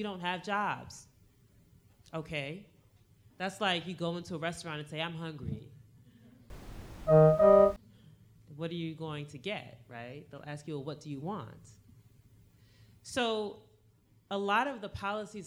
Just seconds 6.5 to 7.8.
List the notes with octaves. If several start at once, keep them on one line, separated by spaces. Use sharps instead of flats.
D#3 D#5
G3 D#5